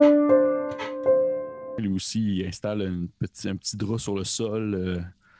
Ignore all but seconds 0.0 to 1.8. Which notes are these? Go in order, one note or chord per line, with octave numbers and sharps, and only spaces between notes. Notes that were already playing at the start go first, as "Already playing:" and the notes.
Already playing: D4 D5
C5
C5